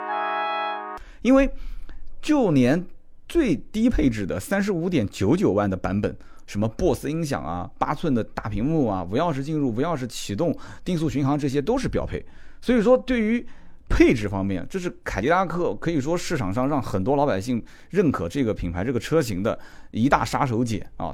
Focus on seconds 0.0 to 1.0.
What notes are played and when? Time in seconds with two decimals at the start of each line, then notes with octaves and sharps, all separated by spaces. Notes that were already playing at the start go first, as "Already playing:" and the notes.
Already playing: G#3 D#4 F#4
0.09 E5 G#5
0.44 G#3 D#4 F#4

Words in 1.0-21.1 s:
因为就连最低配置的三十五点九九万的版本。什么 BOSS 音响啊，八寸的大屏幕啊，无钥匙进入、无钥匙启动、定速巡航，这些都是标配。所以说，对于配置方面，这是凯迪拉克可以说市场上让很多老百姓认可这个品牌、这个车型的一大杀手锏啊！